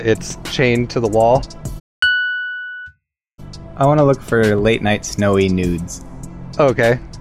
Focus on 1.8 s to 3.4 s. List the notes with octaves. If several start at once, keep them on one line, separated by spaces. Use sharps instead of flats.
F#6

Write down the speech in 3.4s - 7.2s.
I want to look for late night snowy nudes. Okay.